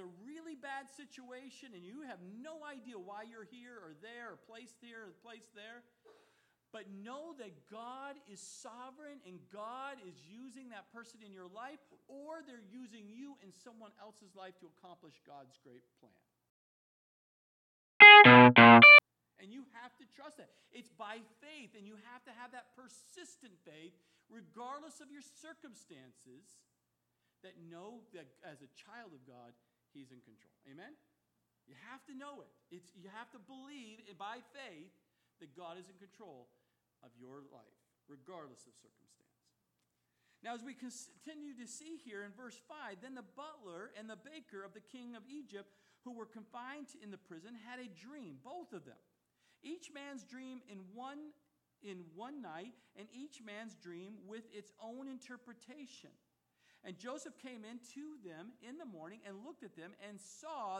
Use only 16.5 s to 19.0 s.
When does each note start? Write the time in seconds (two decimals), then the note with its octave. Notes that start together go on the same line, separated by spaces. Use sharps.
18.02 G#4
18.25 B2
18.58 A#2
18.83 D5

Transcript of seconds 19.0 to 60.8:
And you have to trust that. It's by faith, and you have to have that persistent faith, regardless of your circumstances, that know that as a child of God, He's in control. Amen? You have to know it. It's, you have to believe by faith that God is in control of your life regardless of circumstance. Now, as we continue to see here in verse 5, then the butler and the baker of the king of Egypt, who were confined in the prison, had a dream, both of them. Each man's dream in one, in one night, and each man's dream with its own interpretation. And Joseph came in to them in the morning and looked at them and saw